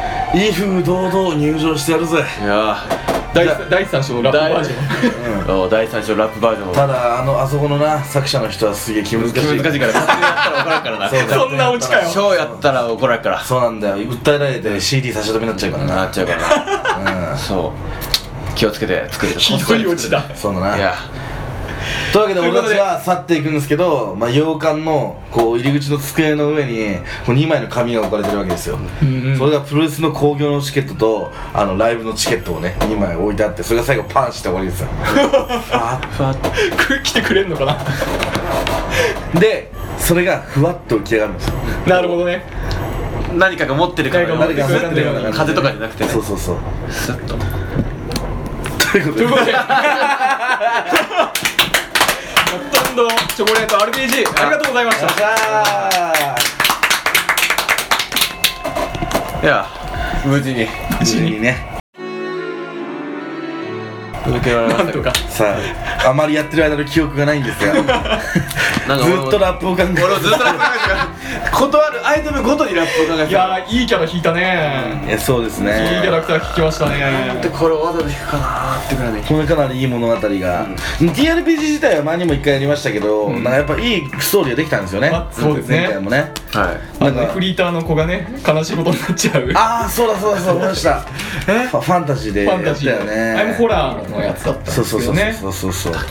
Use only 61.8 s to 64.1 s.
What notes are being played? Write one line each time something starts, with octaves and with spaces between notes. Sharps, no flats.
E3 A3 C#4 E4 F#4
F4
D3 G3 C4 D4 D#4 F#4
E4
A2 F3 A3 F#4